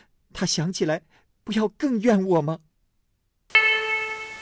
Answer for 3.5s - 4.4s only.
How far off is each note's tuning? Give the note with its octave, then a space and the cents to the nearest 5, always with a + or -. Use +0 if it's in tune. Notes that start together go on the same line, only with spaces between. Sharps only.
A4 -15